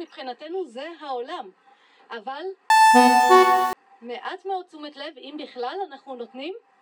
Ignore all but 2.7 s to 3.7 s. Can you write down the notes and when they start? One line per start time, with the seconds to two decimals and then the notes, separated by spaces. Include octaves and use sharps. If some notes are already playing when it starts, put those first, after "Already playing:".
Already playing: A5
2.95 B3
3.30 F#4